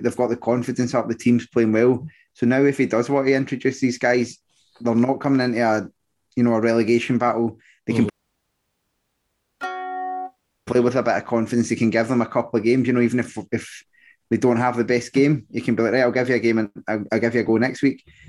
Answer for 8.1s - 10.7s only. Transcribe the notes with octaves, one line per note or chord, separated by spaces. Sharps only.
C#4 F#4